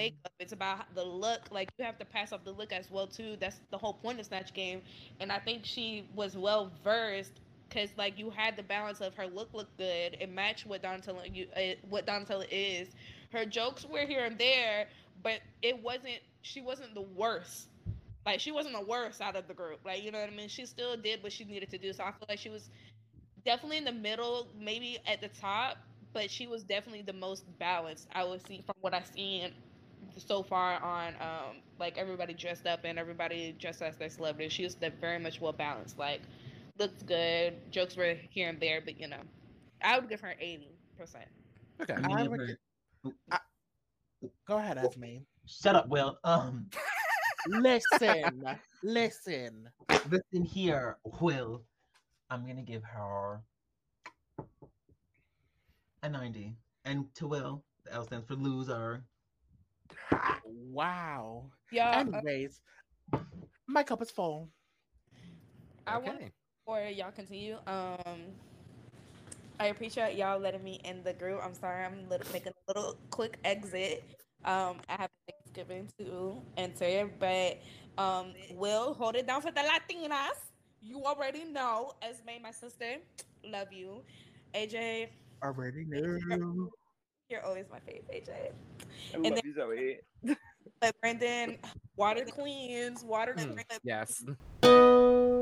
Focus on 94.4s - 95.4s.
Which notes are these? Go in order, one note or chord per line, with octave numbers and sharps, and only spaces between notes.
B3 D#5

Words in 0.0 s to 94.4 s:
makeup. It's about the look. Like you have to pass off the look as well too. That's the whole point of Snatch Game. And I think she was well versed because like you had the balance of her look look good It matched what Donatella you uh, what Donatella is. Her jokes were here and there, but it wasn't. She wasn't the worst. Like she wasn't the worst out of the group. Like you know what I mean. She still did what she needed to do. So I feel like she was definitely in the middle, maybe at the top, but she was definitely the most balanced. I would see from what I've seen so far on um like everybody dressed up and everybody dressed as their celebrity. She was the very much well balanced. Like looked good. Jokes were here and there, but you know, I would give her eighty percent. Okay. I mean, I would was- gi- Go ahead, Esme. Shut up, Will. Um, Listen, listen. listen here, Will. I'm gonna give her a 90. And to Will, the L stands for loser. Wow. Yeah, Anyways, my cup is full. I want Okay. or y'all continue. Um, I appreciate y'all letting me in the group. I'm sorry, I'm little, making a little quick exit. Um, I have Thanksgiving to enter, but um, will hold it down for the Latinas. You already know, Esme, my sister, love you. AJ, Already knew. you're always my favorite, AJ. I And love then- you, Zoe. But Brendan, Water Queens, Water Hmm, Queens, yes.